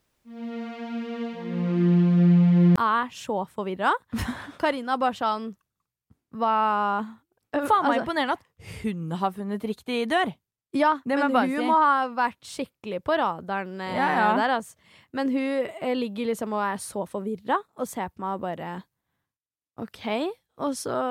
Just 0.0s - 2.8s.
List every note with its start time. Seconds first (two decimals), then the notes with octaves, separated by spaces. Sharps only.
0.24 A#3
1.31 F3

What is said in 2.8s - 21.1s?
er så forvirra. Karina bare sånn Hva Faen meg Altså, imponerende at hun har funnet riktig dør. Ja, Det men hun si. må ha vært skikkelig på radaren eh, Ja, ja. der, altså. Men hun eh, ligger liksom og er så forvirra, og ser på meg og bare OK. Og så